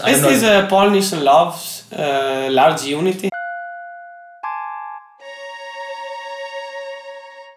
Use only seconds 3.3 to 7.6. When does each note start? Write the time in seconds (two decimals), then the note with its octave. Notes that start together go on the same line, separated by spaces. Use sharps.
3.32 F5 F#6
4.43 G#5 A5 C6 D6 G#6
5.21 C#5 A#5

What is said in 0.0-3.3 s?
I This is know. uh, Paal Nilssen-Love's uh, large unity.